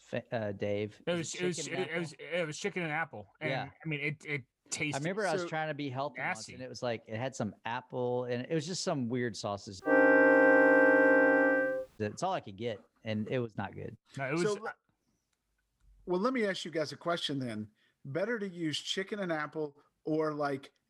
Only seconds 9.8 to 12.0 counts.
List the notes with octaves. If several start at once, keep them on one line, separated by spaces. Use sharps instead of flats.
D#3 C#4 D4 G4 C5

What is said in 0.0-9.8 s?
uh, Dave? it was it was, chicken it, and apple? was it was chicken and apple and Yeah. i mean it it tasted I remember I was trying to be healthy once, and it was like it had some apple and it was just some weird sausage.